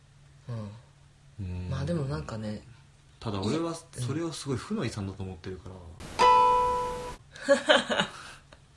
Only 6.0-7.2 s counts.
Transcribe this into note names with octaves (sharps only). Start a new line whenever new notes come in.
A4 B4 B5